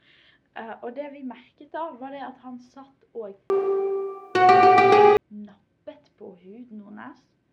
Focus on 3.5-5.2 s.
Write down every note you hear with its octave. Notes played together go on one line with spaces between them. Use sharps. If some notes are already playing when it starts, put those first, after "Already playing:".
Already playing: G4
F#4
G4
G4
G4
G#4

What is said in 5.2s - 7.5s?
nappet på huden hennes.